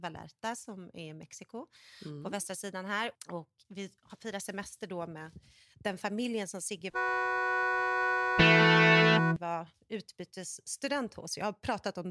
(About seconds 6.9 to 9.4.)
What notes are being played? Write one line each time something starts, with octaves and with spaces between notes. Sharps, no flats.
F#4 B4
E3 A3